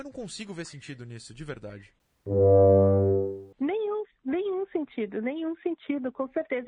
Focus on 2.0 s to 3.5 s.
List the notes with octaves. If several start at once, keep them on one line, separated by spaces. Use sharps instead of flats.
G2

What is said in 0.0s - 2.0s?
Eu não consigo ver sentido nisso, de verdade.